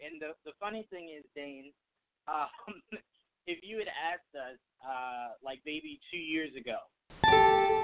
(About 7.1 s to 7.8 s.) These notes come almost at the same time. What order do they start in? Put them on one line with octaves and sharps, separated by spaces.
A5 G4 A4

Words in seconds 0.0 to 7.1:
And the the funny thing is, Dane, um, if you had asked us, uh, like maybe two years ago,